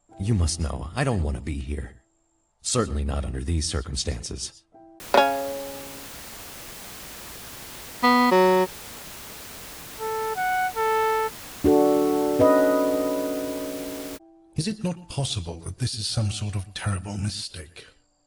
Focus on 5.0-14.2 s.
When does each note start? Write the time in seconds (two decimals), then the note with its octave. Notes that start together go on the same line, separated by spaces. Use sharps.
5.14 C#3 C#4
8.03 B3
8.31 F#3
10.00 A4
10.36 F#5
10.77 A4
11.64 D4 F#4 A4
12.39 C#4 B4 D#5